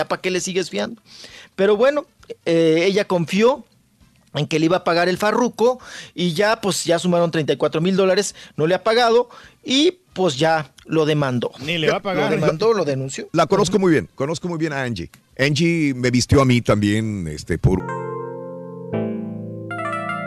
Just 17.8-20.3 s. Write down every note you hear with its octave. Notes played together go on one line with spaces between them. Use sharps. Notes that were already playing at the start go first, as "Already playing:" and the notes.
Already playing: C3 F3 A4 A#4
C5
A2 E3 G3
F5
E5
D5
E5
F5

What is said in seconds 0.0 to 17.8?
ya para qué le sigues fiando. Pero bueno, eh, ella confió en que le iba a pagar el farruco y ya pues ya sumaron 34 mil dólares, no le ha pagado y pues ya lo demandó. Ni le va a pagar. Lo demandó, lo denunció. La conozco muy bien, conozco muy bien a Angie. Angie me vistió a mí también este, por